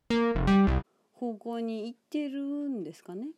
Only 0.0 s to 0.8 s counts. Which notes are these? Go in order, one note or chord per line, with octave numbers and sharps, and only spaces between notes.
A#3
F1
G3
C2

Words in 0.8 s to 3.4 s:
方向に行ってるんですかね？